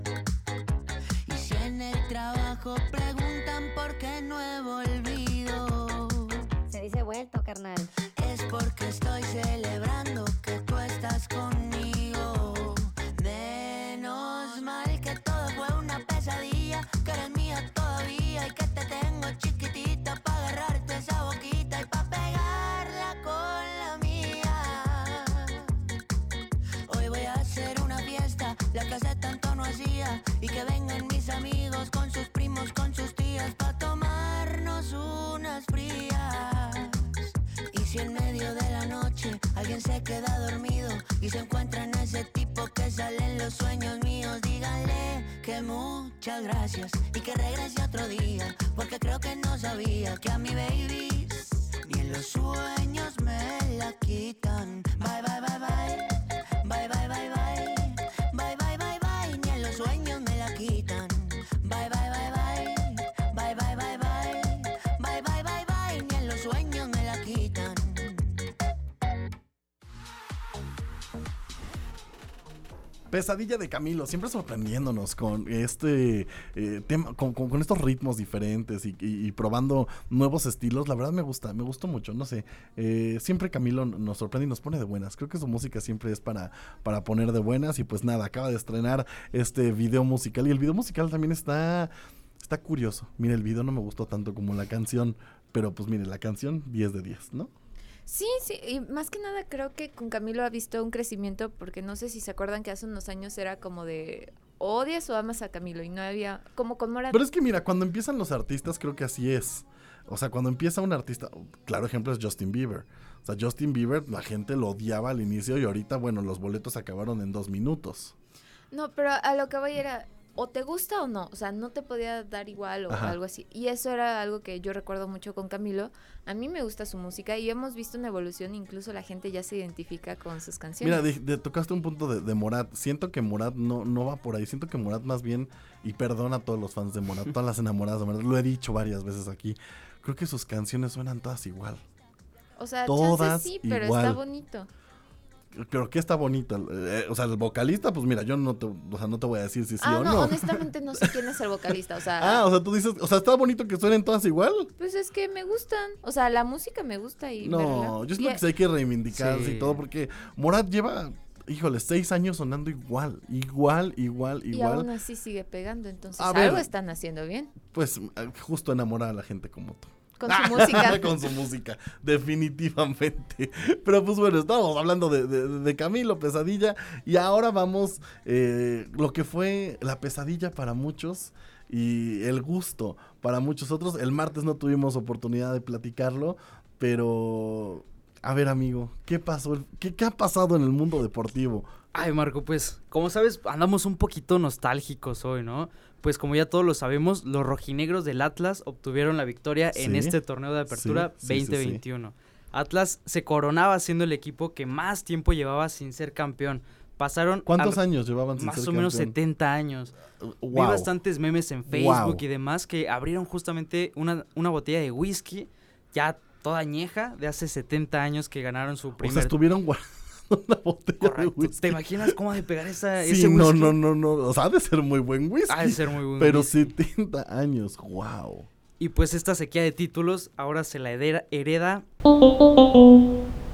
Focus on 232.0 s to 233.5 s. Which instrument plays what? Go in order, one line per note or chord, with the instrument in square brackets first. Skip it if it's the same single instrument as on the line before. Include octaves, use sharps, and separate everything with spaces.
[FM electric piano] D4
C4
D4
C4
B3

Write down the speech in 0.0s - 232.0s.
Dice y que regrese otro día, porque creo que no sabía que a mi baby ni en los sueños me Pesadilla de Camilo, siempre sorprendiéndonos con este eh, tema, con, estos ritmos diferentes y probando nuevos estilos. La verdad me gusta, me gustó mucho, no sé. eh, siempre Camilo nos sorprende y nos pone de buenas. Creo que su música siempre es para, para poner de buenas. Y pues nada, acaba de estrenar este video musical. Y el video musical también está. Está curioso. Mire, el video no me gustó tanto como la canción. Pero pues mire, la canción 10 de 10, ¿no? Sí, sí, y más que nada creo que con Camilo ha visto un crecimiento porque no sé si se acuerdan que hace unos años era como de odias o amas a Camilo y no había como con Morat. Pero es que mira, cuando empiezan los artistas, creo que así es. O sea, cuando empieza un artista, claro ejemplo es Justin Bieber. O sea, Justin Bieber, la gente lo odiaba al inicio y ahorita, bueno, los boletos acabaron en dos minutos. No, pero a lo que voy era o te gusta o no, o sea, no te podía dar igual o Ajá. algo así. Y eso era algo que yo recuerdo mucho con Camilo. A mí me gusta su música y hemos visto una evolución, incluso la gente ya se identifica con sus canciones. Mira, de- de- tocaste un punto de, de Morat. Siento que Morat no, no va por ahí. Siento que Morat más bien, y perdona a todos los fans de Morat, todas las enamoradas de Morat, lo he dicho varias veces aquí. Creo que sus canciones suenan todas igual. o sea, todas sí, pero igual. está bonito. Creo que está bonito. eh, o sea, el vocalista, pues mira, yo no te, o sea, no te voy a decir si sí ah, o no, no. honestamente no sé quién es el vocalista, o sea, Ah, o sea, tú dices, o sea, está bonito que suenen todas igual. pues es que me gustan, o sea, la música me gusta y No, relaja. yo Y- siento que sí hay que reivindicarse Sí. y todo, porque Morat lleva, híjole, seis años sonando igual, igual, igual, y igual. aún así sigue pegando, entonces A ver. algo están haciendo bien Pues eh, justo enamorar a la gente como tú. Con su música. Con su música, definitivamente. Pero pues bueno, estábamos hablando de, de- de Camilo, pesadilla, y ahora vamos, eh, lo que fue la pesadilla para muchos y el gusto para muchos otros. El martes no tuvimos oportunidad de platicarlo, pero... A ver, amigo, ¿qué pasó? ¿Qué, qué ha pasado en el mundo deportivo? Ay, Marco, pues, como sabes, andamos un poquito nostálgicos hoy, ¿no? Pues como ya todos lo sabemos, los rojinegros del Atlas obtuvieron la victoria en este torneo de apertura Sí, sí, sí, sí. 2021. Atlas se coronaba siendo el equipo que más tiempo llevaba sin ser campeón. Pasaron ¿Cuántos al- años llevaban sin más ser o menos campeón? 70 años. Vi Wow. bastantes memes en Facebook Wow. y demás que abrieron justamente una, una botella de whisky ya toda añeja de hace 70 años que ganaron su O primer sea, estuvieron guardando una botella de Correcto. whisky. ¿Te imaginas cómo ha de pegar esa, Sí, ese no, whisky? no, no, no. O sea, ha de ser muy buen whisky. Ha de ser muy buen Pero whisky. 70 años, wow. Y pues esta sequía de títulos ahora se la hereda, hereda